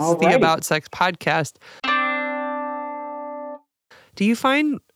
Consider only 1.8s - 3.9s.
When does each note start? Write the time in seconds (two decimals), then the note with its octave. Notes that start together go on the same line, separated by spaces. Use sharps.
1.84 C4 D4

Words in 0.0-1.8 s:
This is All the right. About Sex podcast.